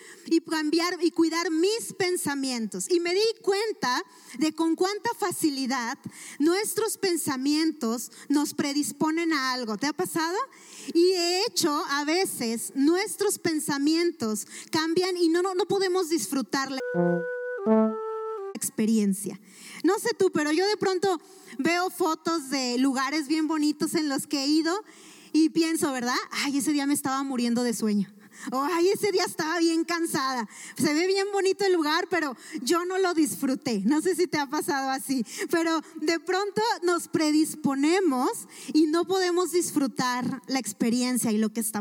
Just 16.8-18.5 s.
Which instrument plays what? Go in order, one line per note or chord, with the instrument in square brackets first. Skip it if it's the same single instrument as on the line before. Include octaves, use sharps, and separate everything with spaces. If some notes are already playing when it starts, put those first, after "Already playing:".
Already playing: [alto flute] B4
[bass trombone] F3
[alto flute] G4
[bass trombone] A3 [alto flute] A4
[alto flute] G4